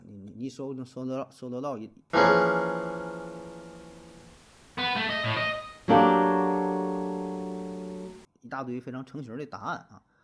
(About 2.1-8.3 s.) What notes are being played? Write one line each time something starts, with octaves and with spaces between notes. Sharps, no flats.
E3 F3 A#3 C#4 G#4
B3
A3
D#5
A2
D#5
F#3 A3 A#3 D4 F#4 G4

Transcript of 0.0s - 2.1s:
你你你搜能搜得到搜得到一